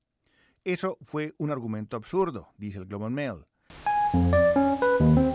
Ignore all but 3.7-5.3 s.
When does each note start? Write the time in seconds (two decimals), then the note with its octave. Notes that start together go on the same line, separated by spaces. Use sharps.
3.86 G#5
4.14 F2
4.33 D5
4.56 C#4
4.82 B4
5.00 D#2
5.17 C4